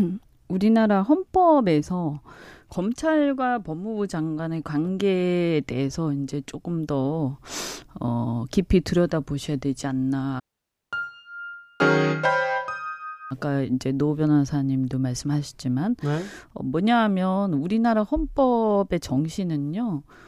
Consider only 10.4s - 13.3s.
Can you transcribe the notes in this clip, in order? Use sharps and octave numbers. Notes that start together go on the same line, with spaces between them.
F6
D#3 F#3 C#4 F#4 G#4 F6
C5 C#5 D#5 G5 B5 G6
D#6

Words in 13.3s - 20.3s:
아까 이제 노 변호사님도 말씀하셨지만 네. 어, 뭐냐 하면 우리나라 헌법의 정신은요.